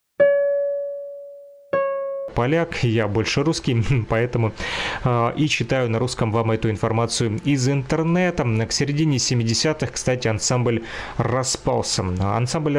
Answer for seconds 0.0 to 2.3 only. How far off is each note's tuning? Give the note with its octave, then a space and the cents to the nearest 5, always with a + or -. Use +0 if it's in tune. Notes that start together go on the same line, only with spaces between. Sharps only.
C#5 +40
C#5 -15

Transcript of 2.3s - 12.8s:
поляк, я больше русский, поэтому э, и читаю на русском вам эту информацию из интернета. К середине 70-х, кстати, ансамбль распался. Ансамбль